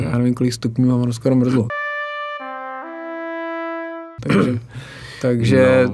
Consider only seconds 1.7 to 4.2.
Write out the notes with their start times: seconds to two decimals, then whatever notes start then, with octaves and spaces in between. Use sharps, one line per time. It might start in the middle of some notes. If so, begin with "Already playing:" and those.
Already playing: D5
2.40 C4
2.83 E4